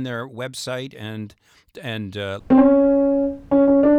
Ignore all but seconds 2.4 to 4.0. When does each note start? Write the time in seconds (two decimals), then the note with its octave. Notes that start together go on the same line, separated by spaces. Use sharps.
2.50 C4
2.57 C#4
3.51 C#4
3.68 C#4
3.83 D4